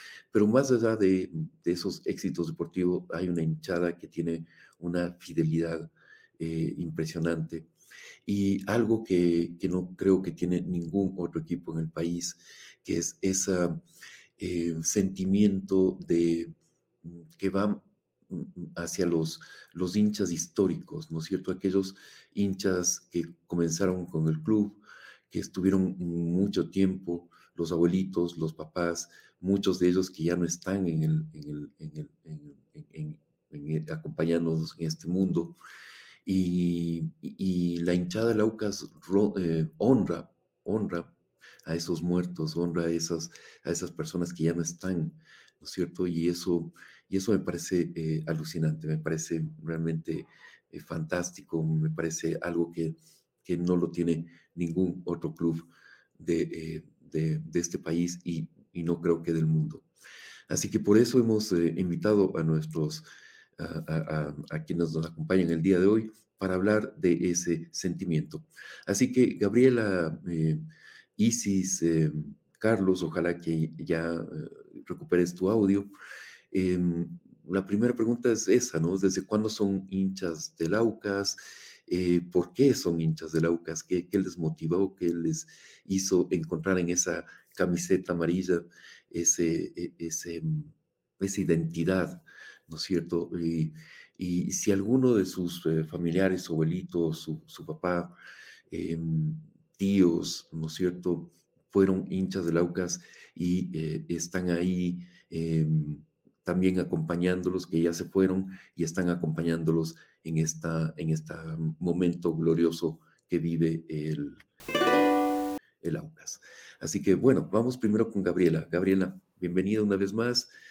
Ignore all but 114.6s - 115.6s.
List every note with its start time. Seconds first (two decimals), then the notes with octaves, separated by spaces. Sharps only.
114.68 C5
114.75 D5
114.81 F#4
114.87 B4
114.93 D4